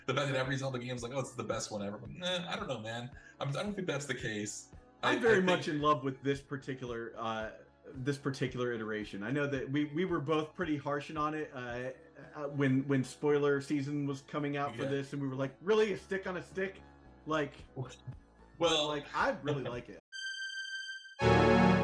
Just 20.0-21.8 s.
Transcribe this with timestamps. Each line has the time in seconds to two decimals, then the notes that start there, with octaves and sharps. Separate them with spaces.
20.12 G6
21.18 D#2 A#2 F#3 A4 C#5 G#5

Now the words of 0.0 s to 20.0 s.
The fact that every Zelda game is like, oh, it's the best one ever. But, nah, I don't know, man. I'm, I don't think that's the case. I- I'm very I think- much in love with this particular uh, this particular iteration. I know that we, we were both pretty harshing on it uh, uh, when when spoiler season was coming out for this, and we were like, really a stick on a stick, like Well, like I really like it.